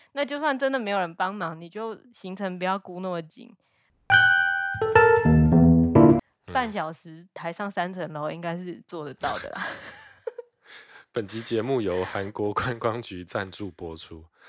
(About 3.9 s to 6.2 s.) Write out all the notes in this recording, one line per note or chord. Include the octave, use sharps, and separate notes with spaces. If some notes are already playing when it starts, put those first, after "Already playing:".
G5 F#6 G6
A4
A4 A#4 A5
D#2
E2
D3 A#3 D4 E4 F4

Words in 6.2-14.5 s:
半小时抬上三层楼应该是做得到的啦。本集节目由韩国观光局赞助播出。